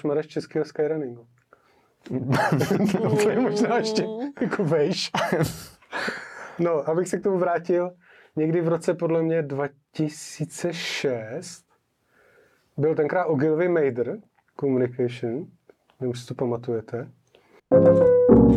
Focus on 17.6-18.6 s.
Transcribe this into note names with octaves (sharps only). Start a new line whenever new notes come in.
G#2 F3 G#3 C#4 C5
C5
B4
C2 A#2 F#3 A#3 C#4 A#4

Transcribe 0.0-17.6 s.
Mareš českého skyrunningu. to je možná ještě jako vejš. No, abych se k tomu vrátil, někdy v roce podle mě 2006 byl tenkrát Ogilvy Mader Communication, nevím, jestli to pamatujete.